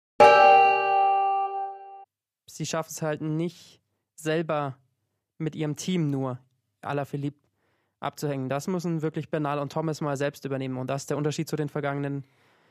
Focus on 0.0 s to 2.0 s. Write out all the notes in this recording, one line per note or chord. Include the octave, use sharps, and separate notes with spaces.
G4 A#4 D5 G5 G#5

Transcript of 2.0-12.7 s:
sie schaffen es halt nicht selber mit ihrem Team nur, Alaphilippe, abzuhängen. Das müssen wirklich Bernal und Thomas mal selbst übernehmen. Und das ist der Unterschied zu den vergangenen